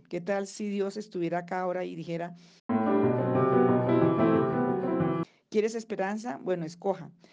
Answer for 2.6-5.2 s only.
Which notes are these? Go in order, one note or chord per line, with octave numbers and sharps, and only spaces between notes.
A2
G3 D4
B2
F#3 C4
C3
F#3 B3
B2
G3 C4 E4
E3
A3 C4 E4
C3
G3 B3
F#3
C4 E4
E3